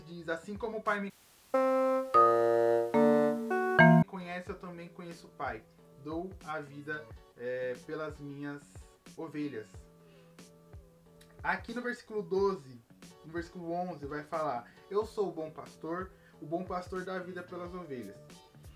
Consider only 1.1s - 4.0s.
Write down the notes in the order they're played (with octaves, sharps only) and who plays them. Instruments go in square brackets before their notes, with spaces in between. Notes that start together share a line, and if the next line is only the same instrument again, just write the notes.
[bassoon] C4
[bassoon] A#2 [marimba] D#6
[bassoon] D3 [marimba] A#3
[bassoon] F#4
[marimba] E3 A#3 [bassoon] F4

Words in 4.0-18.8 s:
conhece, eu também conheço o Pai. Dou a vida é, pelas minhas ovelhas. Aqui no versículo 12, no versículo 11, vai falar: Eu sou o bom pastor, o bom pastor dá a vida pelas ovelhas.